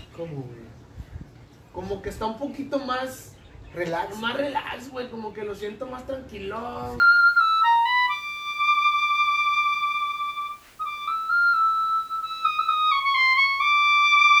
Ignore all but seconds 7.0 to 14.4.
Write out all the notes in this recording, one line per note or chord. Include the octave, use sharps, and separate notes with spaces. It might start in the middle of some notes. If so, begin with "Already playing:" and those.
Already playing: F6
F6
E6
A#5
B5
D6
D#6
D6
E6
F6
E6
E6
D#6
E6
D#6
C#6
C#6
C6
C#6
D6